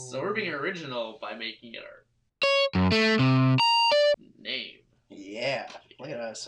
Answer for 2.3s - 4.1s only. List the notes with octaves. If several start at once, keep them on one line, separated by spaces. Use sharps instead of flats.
C#5
F#2
A3
C3
A#5
D5